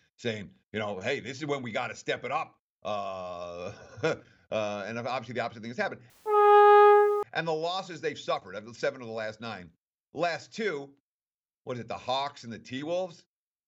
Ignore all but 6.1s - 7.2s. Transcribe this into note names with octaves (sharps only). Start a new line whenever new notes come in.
G#4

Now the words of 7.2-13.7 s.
And the losses they've suffered, of the seven of the last nine, last two, what is it, the Hawks and the T Wolves?